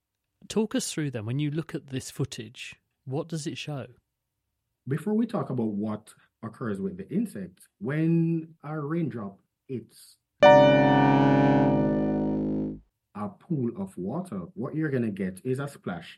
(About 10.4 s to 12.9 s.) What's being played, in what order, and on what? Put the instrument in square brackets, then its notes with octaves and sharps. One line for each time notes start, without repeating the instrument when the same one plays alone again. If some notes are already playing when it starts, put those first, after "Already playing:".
[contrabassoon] G#1 [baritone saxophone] C#3 [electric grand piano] D5 F#5 A#5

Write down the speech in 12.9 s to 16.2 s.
a pool of water, what you're going to get is a splash.